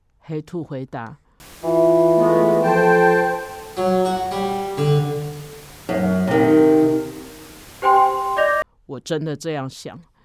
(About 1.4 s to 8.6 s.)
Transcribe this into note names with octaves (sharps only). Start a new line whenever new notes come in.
E3 F4
G#3 A3 B3
F3 A4 C5 G5 A5
F#3
F#4
G3
D3
F#2
C3 D#3
G4 C5 G5 G#5 C6
C6
D5 D#5 D6 G6 A#6 F7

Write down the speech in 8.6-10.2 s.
：“我真的这样想。”